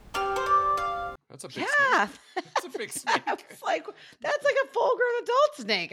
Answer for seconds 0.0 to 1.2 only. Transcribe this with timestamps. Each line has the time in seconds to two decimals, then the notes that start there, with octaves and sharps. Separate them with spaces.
0.14 C4 G4 F6
0.36 C5
0.46 D5
0.77 F5